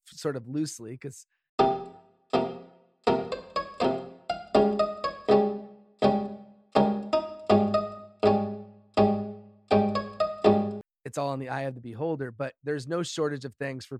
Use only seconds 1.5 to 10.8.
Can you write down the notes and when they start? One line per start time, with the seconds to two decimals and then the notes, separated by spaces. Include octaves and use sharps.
1.59 C3 F3 A#3 G4
2.34 C3 F3 A#3
3.07 C3 F3 A#3 A#4
3.32 C5
3.56 C#5
3.80 C3 F3 A#3 C5
4.30 F5
4.55 C#2 C#3 G3 C#4 F5
4.79 D#5
5.04 C#5
5.29 C#2 C#3 G3 C#4
6.02 C#2 C#3 G3 C#4
6.75 C#2 C#3 G3 C#4 A#4
7.13 D#4
7.50 G#2 G3 C#4 F4
7.74 D#5
8.23 G#2 G3 C#4
8.97 G#2 G3 C#4
9.71 G#2 G3 C#4 G5
9.95 C#5
10.20 D#5
10.45 A#1 G#2 G3 C#4 F4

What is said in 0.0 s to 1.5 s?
sort of loosely because